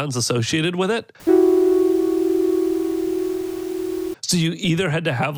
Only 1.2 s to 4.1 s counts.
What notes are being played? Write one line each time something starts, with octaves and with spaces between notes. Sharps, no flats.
E4 F#4 G4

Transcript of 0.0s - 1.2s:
ons associated with it.